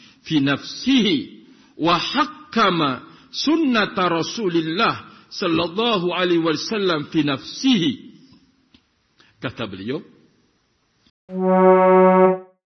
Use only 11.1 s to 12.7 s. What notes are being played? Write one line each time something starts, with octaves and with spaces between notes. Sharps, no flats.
F#3